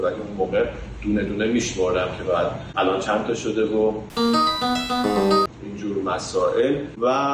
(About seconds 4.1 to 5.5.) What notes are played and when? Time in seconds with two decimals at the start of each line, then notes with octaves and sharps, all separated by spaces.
4.17 A#3
4.34 D#4
4.47 B5
4.62 B3
4.75 E5
4.90 B3
5.04 G#2
5.16 G2
5.31 D#4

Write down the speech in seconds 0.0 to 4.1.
ولی اون موقع دونه دونه میشمردم که بعد الان چند تا شده و